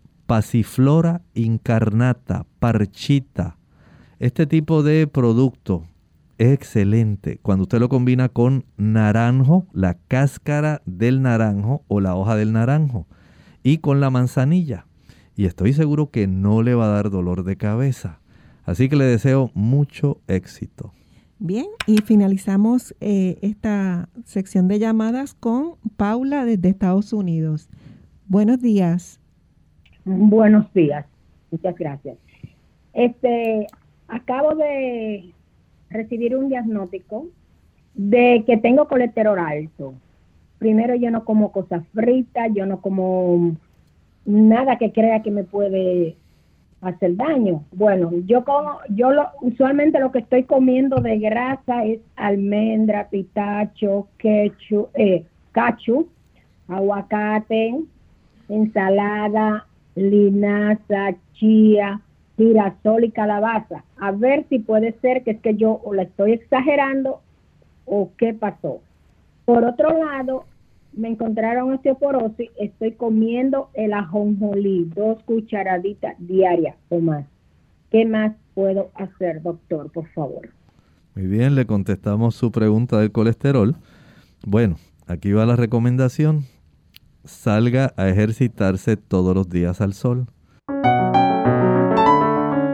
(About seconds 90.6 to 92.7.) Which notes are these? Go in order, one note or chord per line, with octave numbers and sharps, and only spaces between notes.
C#4
B2 F#5
F#3
C#4 G5
A3
B2
F#3
C#4
A3
A5
D3 B5
A3
D3
C#4